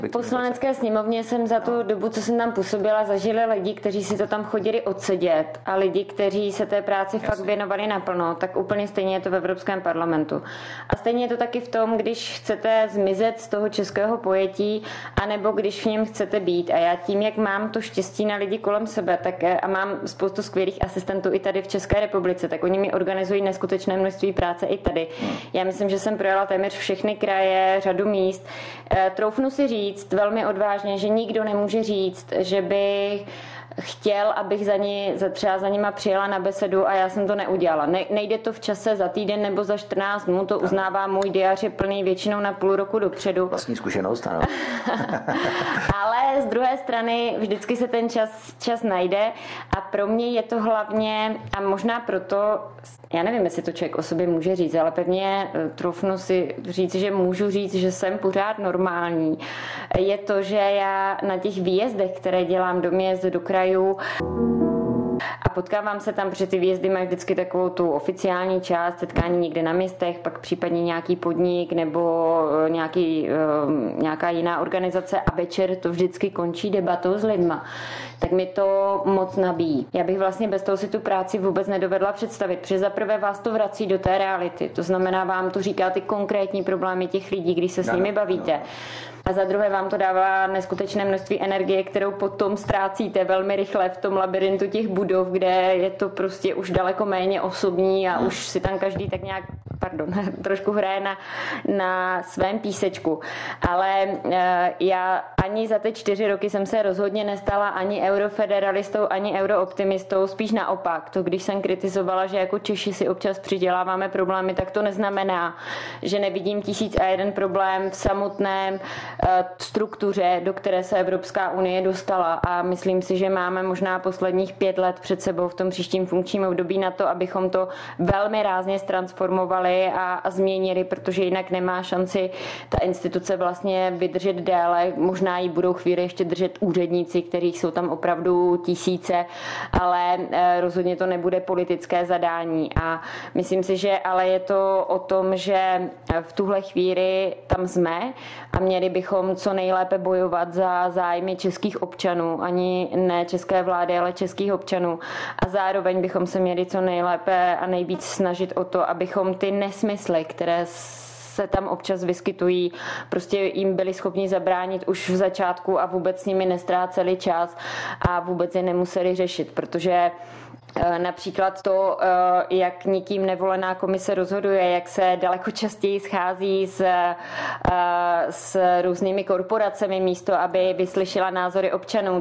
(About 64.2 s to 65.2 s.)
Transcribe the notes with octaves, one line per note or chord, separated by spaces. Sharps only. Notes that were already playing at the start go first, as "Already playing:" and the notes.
Already playing: E2 B2
A#3
E4
B2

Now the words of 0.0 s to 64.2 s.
poslanecké pocit. sněmovně jsem za tu no. dobu, co jsem tam působila, zažili lidi, kteří si to tam chodili odsedět a lidi, kteří se té práci Jasně. fakt věnovali naplno, tak úplně stejně je to v Evropském parlamentu. A stejně je to taky v tom, když chcete zmizet z toho českého pojetí, anebo když v něm chcete být. A já tím, jak mám to štěstí na lidi kolem sebe, tak eh, a mám spoustu skvělých asistentů i tady v České republice, tak oni mi organizují neskutečné množství práce i tady. Já myslím, že jsem projela téměř všechny kraje, řadu míst. Eh, troufnu si říct velmi odvážně, že nikdo nemůže říct, že by chtěl, abych za ní, za třeba za nima přijela na besedu a já jsem to neudělala. Ne, nejde to v čase za týden nebo za 14 dnů, to uznává můj diář je plný většinou na půl roku dopředu. Vlastní zkušenost, ano. Ale z druhé strany vždycky se ten čas, čas najde a pro mě je to hlavně, a možná proto já nevím, jestli to člověk o sobě může říct, ale pevně eh, trofnu si říct, že můžu říct, že jsem pořád normální. Je to, že já na těch výjezdech, které dělám do měst, do krajů